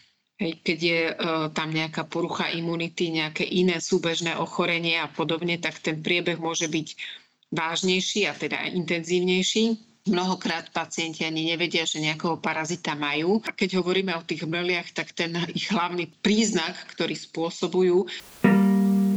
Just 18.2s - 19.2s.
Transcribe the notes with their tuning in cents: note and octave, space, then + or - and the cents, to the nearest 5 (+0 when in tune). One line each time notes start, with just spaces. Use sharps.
G3 -5 A#3 +0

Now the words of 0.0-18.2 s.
Keď je e, tam nejaká porucha imunity, nejaké iné súbežné ochorenie a podobne, tak ten priebeh môže byť vážnejší a teda intenzívnejší. Mnohokrát pacienti ani nevedia, že nejakého parazita majú. A keď hovoríme o tých mreliach, tak ten ich hlavný príznak, ktorý spôsobujú,